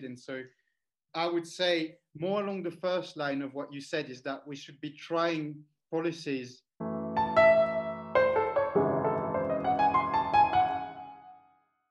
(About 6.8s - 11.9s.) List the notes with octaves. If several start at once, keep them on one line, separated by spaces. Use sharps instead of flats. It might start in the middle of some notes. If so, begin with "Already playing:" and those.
Already playing: F#2 E3 A3
A5
E5
C5
A4
C#5
G#1 F#2 C#3 E3 G#3
A4
C5
D#5
F#5
G#5
C6
A5
G#5
F#5